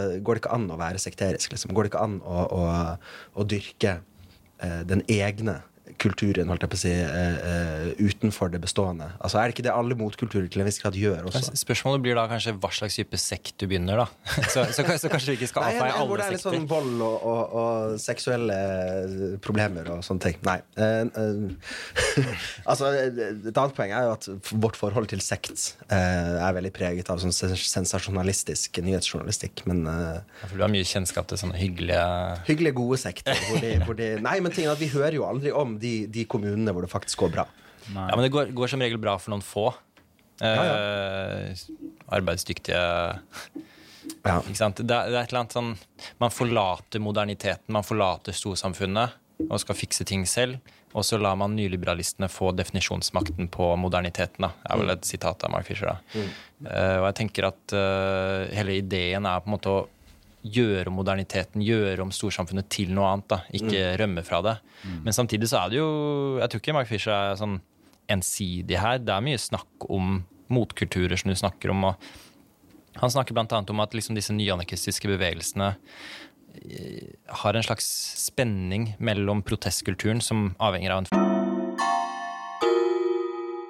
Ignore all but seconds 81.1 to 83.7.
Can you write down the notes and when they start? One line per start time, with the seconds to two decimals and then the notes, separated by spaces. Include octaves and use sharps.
81.12 G3 B3 C#4 E4 F4 E5
81.78 F5 G5 A#5 C6 C#6 A6
82.61 F4 F#4 A#4 G#5 D#6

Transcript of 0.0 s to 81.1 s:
Går det ikke an å være sekterisk? liksom? Går det ikke an å, å, å dyrke eh, den egne kulturen holdt jeg på å si, uh, utenfor det bestående? Altså, Er det ikke det alle motkulturer til en viss grad gjør også? Spørsmålet blir da kanskje hva slags type sekt du begynner, da. Så, så, så kanskje vi ikke skal avfeie alle sekter. hvor det er litt sånn vold og, og, og seksuelle eh, problemer og sånne ting. Nei. Uh, altså, Et annet poeng er jo at vårt forhold til sekt er veldig preget av sånn sensasjonalistisk nyhetsjournalistikk. Men ja, For du har mye kjennskap til sånne hyggelige hyggelige, gode sekter. Hvor de, hvor de, nei, men tingen er at vi hører jo aldri om de, de kommunene hvor det faktisk går bra. Ja, men det går, går som regel bra for noen få. Eh, arbeidsdyktige Ja. Ikke sant? Det, er- det er et eller annet sånn Man forlater moderniteten, man forlater storsamfunnet og skal fikse ting selv. Og så lar man nyliberalistene få definisjonsmakten på moderniteten. da, er vel et sitat av Mark Fisher. da. Eh, og jeg tenker at eh, hele ideen er på en måte å gjøre om moderniteten, gjøre om storsamfunnet til noe annet. da, Ikke rømme fra det. Men samtidig så er det jo Jeg tror ikke Mark Fisher er sånn ensidig her. Det er mye snakk om motkulturer som du snakker om. og han snakker bl.a. om at liksom disse nyanarkistiske bevegelsene eh, har en slags spenning mellom protestkulturen, som avhenger av en